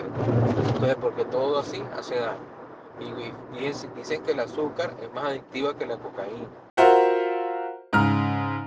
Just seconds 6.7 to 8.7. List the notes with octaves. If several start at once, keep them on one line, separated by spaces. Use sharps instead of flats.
F4 F#4 A#4 C5 E5 F#5
G#2 C#3 A#5 F6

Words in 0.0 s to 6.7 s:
Entonces, porque todo así hace daño. Y, dicen, que el azúcar es más adictiva que la cocaína,